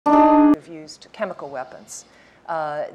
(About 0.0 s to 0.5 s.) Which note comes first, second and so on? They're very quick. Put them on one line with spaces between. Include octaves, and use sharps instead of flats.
D4 D#4 G#4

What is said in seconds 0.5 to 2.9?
have used chemical weapons. Uh,